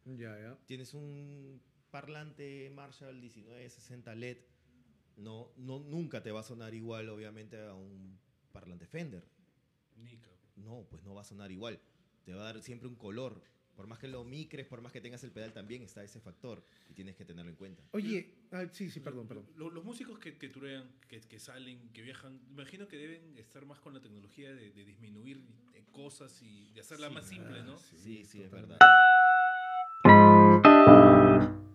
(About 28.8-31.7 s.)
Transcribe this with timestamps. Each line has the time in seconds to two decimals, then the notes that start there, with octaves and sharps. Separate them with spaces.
28.81 F#5 E6
30.05 G#2 F3 B5
30.65 D4 G4 D#5 E5
30.86 B1 G2